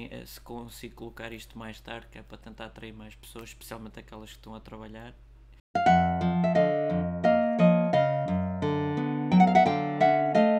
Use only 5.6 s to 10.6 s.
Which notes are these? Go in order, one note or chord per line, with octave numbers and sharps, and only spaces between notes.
F5
F2 E5 F#5
F3
E5
D3 D#5 F5
F2
A#3 D#5 F5
F3 C#5 D#5
C#3 D#5 F5
F#2
D3
B3
F#3 G5
F#5
F5
E5 F#5
D3 F5 G5
C#4 E5 F#5
A3 D#5 F5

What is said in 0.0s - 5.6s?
em, eh, se consigo colocar isto mais tarde, que é para tentar atrair mais pessoas, especialmente aquelas que estão a trabalhar.